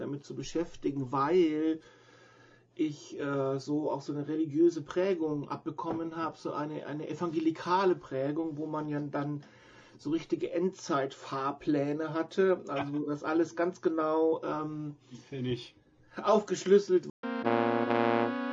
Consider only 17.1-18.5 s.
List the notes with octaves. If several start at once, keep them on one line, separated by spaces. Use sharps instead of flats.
A#3 C4
A#2 B3 C#4
A#2